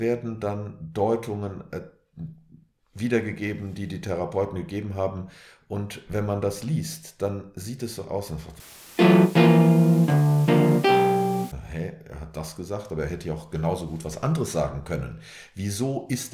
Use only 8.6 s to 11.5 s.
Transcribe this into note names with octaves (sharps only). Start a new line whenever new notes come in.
E3 F#3 G#3 A3 F4
E3 F3 A#3 F4
D2 G2 D3
D#2 D3 F3 A#3
B1 G4